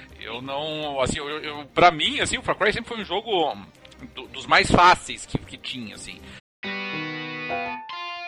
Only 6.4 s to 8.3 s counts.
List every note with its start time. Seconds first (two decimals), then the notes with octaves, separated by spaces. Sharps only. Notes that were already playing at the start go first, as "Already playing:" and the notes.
6.64 G3 B3 F#4 B6
6.93 D#3
7.49 B4 F5 G5
7.66 A5
7.90 F5 C6